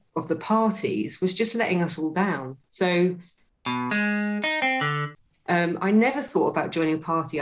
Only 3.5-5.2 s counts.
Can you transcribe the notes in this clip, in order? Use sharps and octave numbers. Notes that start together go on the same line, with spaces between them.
B2
G#3
D#4
C4
D3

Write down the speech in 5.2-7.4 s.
um, I never thought about joining a party.